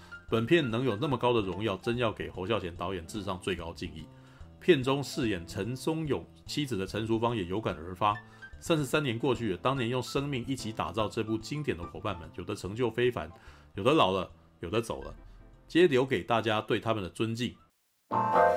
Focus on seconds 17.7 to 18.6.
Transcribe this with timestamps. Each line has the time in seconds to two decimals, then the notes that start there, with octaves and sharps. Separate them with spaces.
18.11 G2 A#2 A3 C4 D4
18.33 F2 F#3 B4 C5 D#5 F5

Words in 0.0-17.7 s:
本片能有那么高的荣耀，真要给侯孝贤导演致上最高敬意。片中饰演陈松勇妻子的陈淑芳也有感而发。三十三年过去了，当年用生命一起打造这部经典的伙伴们，有的成就非凡，有的老了，有的走了，皆留给大家对他们的尊敬、